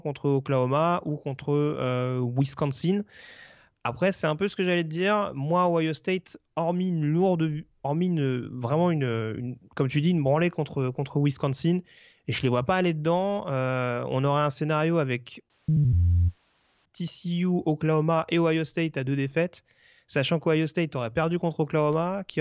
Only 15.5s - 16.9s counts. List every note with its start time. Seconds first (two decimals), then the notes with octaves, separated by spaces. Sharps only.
15.68 D#3
15.76 D3
15.85 B2
15.93 F2